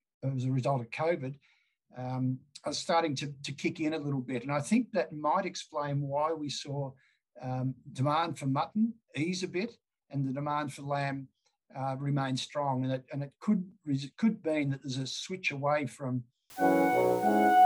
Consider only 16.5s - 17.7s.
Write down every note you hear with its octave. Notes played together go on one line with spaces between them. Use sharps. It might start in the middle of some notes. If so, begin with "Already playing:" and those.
F#2 E3 C#4 F#5
B1 B2 F#3
G#2 G#3 C#4 E4 F#5